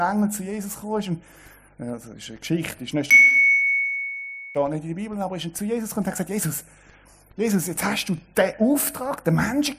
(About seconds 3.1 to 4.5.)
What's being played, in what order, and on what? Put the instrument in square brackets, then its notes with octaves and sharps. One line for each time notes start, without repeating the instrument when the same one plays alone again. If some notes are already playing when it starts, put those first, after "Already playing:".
[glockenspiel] C#7